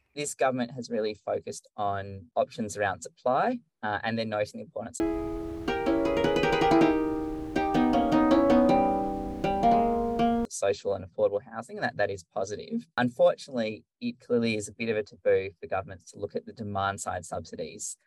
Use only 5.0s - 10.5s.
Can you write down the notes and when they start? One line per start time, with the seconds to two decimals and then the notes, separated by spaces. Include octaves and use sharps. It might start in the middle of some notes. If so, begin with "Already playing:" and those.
Already playing: E4 G#4
5.68 G4 A#4
5.86 C#4 E4
6.05 G#4 B4
6.17 A#4
6.24 G#4 B4
6.36 B4
6.43 G4 A#4
6.52 G#4 B4
6.61 G4 A#4
6.71 E4 G#4
6.81 D#4 G4
7.56 D#4 G4
7.74 B3 D#4
7.93 A#3 C#4
8.12 B3 D#4
8.31 C#4 E4
8.50 B3 D#4
8.69 G3
9.44 G3
9.63 A#3
9.71 G#3
10.19 A#3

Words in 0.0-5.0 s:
this government has really focused on options around supply uh, and then noting the importance